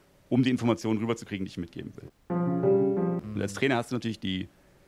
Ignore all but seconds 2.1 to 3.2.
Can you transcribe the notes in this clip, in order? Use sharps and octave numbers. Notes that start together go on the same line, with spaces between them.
F3
C#3
C#3 G3
C#3
F3